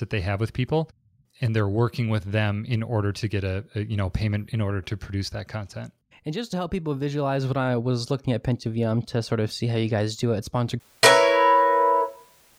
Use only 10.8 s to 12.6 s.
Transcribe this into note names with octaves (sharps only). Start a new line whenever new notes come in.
E4 A#4 B4 C#5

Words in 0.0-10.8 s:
that they have with people and they're working with them in order to get a, a you know payment in order to produce that content. And just to help people visualize what I was looking at of to sort of see how you guys do it, sponsored